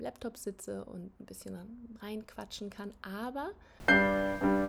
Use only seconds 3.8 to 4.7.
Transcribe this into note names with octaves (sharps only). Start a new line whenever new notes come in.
G2 G3 D4 G6 C7
G2 G3 D4